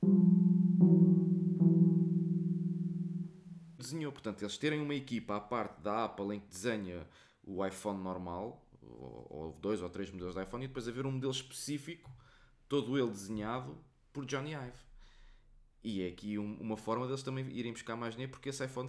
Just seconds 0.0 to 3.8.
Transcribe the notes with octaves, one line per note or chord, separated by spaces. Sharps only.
F3 G3
E3 F#3
E3 F#3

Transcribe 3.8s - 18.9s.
desenhou. Portanto, eles terem uma equipa à parte da Apple em que desenha o iPhone normal, ou, ou dois ou três modelos de iPhone, e depois haver um modelo específico, todo ele desenhado por Johnny Ive. E é aqui um- uma forma deles também irem buscar mais dinheiro, porque esse iPhone